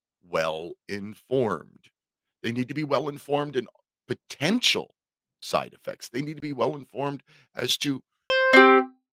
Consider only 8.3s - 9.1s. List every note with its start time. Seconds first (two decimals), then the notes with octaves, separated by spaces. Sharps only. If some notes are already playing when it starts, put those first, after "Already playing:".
Already playing: C5
8.53 C4 G4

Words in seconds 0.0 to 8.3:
well informed. They need to be well informed in potential side effects. They need to be well informed as to